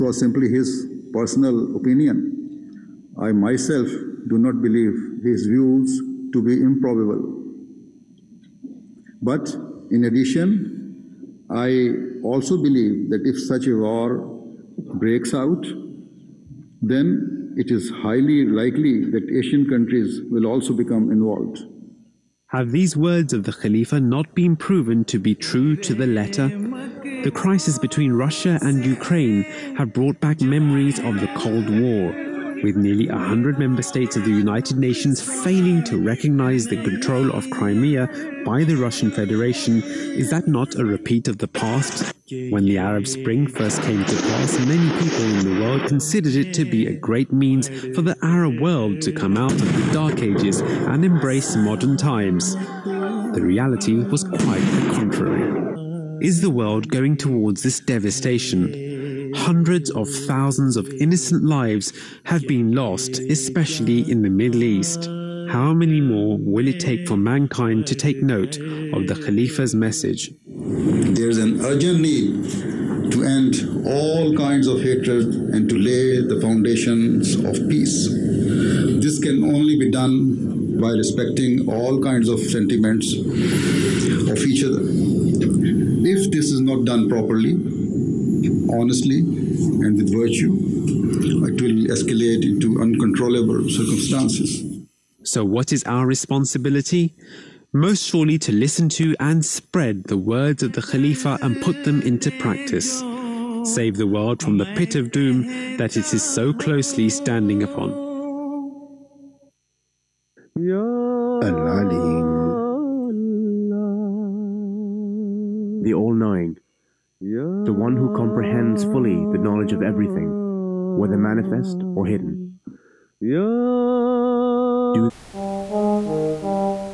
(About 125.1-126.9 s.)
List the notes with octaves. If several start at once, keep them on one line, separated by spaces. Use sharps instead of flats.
G3
G#3
D#3
G3